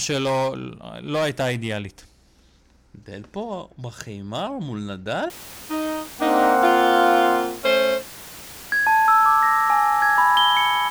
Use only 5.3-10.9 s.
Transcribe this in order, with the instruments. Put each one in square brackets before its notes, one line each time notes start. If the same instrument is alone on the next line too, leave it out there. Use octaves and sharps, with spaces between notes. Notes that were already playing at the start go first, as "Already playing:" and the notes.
[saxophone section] D#4
[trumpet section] A#3 C4 F#5 [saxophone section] D4 D#4
[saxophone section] F4
A3 C#4 C5
[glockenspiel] G#6
A5
E6
D6
A#6
G#5
G#6
B5
G7
C#7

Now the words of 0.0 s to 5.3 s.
שלו לא הייתה אידיאלית. דלפו בחיימר מול נדל,